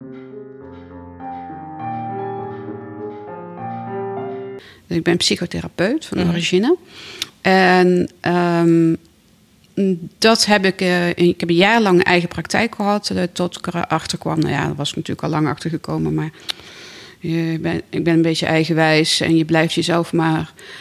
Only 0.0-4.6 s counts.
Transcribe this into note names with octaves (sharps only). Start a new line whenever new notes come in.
C3
G#3
F2
F2
F2 G5
D#3
A#2 G5
G5
G3
G#5
G#2 G#5
G#2
G#3
F3
A#2 G5
G3
C3 F5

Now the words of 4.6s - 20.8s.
Dus ik ben psychotherapeut van origine. En ehm, dat heb ik, eh, ik heb een jaar lang eigen praktijk gehad, eh, tot ik erachter kwam. Nou ja, daar was ik natuurlijk al lang achter gekomen, maar je ben, ik ben een beetje eigenwijs en je blijft jezelf maar